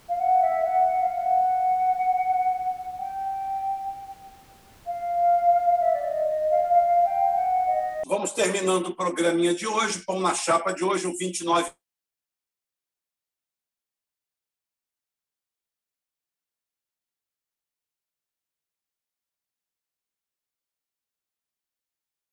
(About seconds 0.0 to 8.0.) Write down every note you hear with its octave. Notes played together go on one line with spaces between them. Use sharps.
F5
F#5
E5
F#5
F#5
F5
F#5
G5
F5
F5
E5
D5
D#5
D#5
F5
F5
G5
G5
F#5
D#5